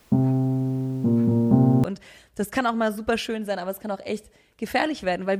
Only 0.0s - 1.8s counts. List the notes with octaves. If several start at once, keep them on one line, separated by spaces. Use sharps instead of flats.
C3
A#2
A#2
C3